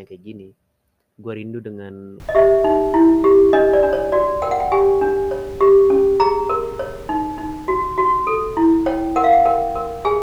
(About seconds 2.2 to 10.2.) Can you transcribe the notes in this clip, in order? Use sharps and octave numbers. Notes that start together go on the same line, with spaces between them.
D#5
G4 E5
D#4
E4
G4
D4 D#5
D5
D4
C#5
F#4 D5
A#4 G5
F#5
G5
G4 G#5
D4
C#5
G4
C#4
G#4 A#5
A#4
C#5
D#4
D#4
F#4
F#4
A4
E4
C#5 G5
A#4 F#5
F5
F#5
A#4 G5
A#4
G#4 G#5